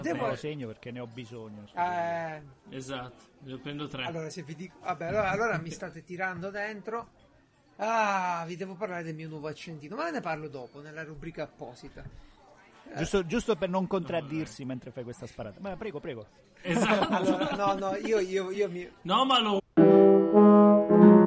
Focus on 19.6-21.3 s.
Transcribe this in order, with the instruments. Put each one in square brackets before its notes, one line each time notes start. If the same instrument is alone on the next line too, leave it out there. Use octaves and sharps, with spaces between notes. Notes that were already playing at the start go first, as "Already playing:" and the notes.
[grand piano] E3 [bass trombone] G3
[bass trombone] G#3
[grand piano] F3 [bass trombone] G#3
[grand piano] F#3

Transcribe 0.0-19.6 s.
Devo- Me lo segno perché ne ho bisogno. Eh, Esatto, ne prendo tre. allora, se vi dico, vabbè, allora, allora mi state tirando dentro. Ah, vi devo parlare del mio nuovo accendino, ma ne parlo dopo, nella rubrica apposita. Giusto, giusto per non contraddirsi mentre fai questa sparata. Ma prego, prego. Esatto. Allora, no, no, io, io, io mi. No, ma lo